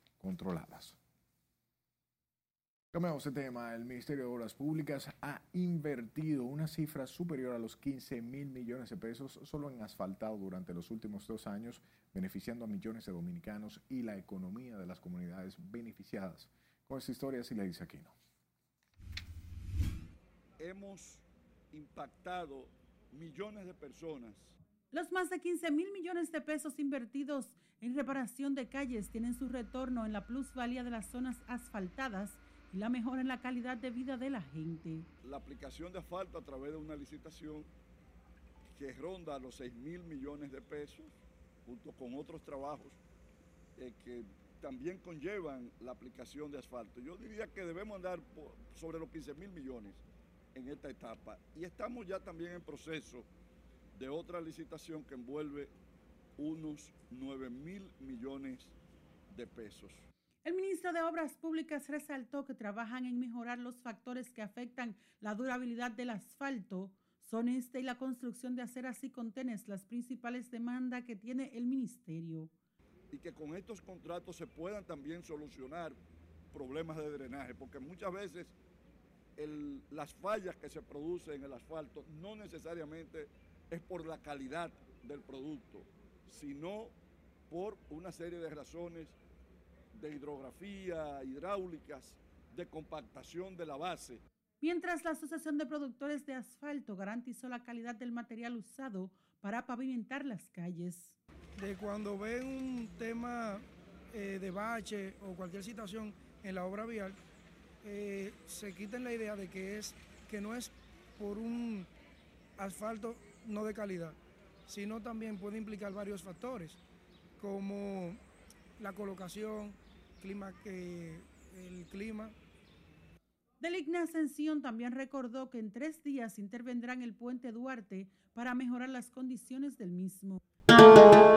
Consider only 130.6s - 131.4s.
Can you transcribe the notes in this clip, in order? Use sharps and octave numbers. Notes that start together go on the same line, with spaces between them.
A#3
A3
G#3
A3